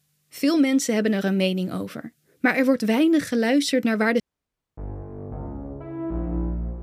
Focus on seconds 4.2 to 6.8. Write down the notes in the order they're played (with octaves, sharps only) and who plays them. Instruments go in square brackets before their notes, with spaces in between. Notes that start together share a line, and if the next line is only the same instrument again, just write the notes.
[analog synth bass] G1
C#2
E4
A#1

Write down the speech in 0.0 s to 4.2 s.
Veel mensen hebben er een mening over, maar er wordt weinig geluisterd naar waar de